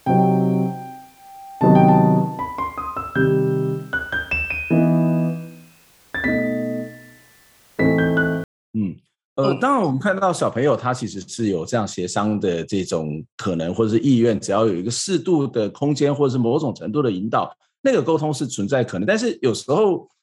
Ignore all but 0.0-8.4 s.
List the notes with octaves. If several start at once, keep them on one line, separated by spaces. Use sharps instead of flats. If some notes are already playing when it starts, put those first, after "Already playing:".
C3 F#3 C4 D#4 G5
C3 D#3 F#3 B3 D#4 A5
G5
A5
B5
C6
D#6
E6
C3 D#3 G3 G6
F#6
G6
E7
D#7
E3 B3 D#4
A6
B2 A3 D#4 B6
A2 E3 A3 C4 D#4 B6
G6
F#6